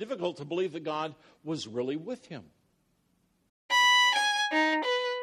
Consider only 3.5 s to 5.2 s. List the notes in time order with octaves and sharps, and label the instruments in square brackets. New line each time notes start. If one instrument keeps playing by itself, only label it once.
[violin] B5
G#5
D#4
B4